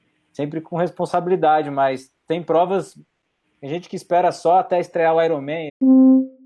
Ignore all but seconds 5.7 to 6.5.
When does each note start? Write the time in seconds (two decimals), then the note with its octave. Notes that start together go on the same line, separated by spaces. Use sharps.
5.82 C4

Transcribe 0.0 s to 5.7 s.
Sempre com responsabilidade, mas tem provas tem gente que espera só até estrear o Ironman.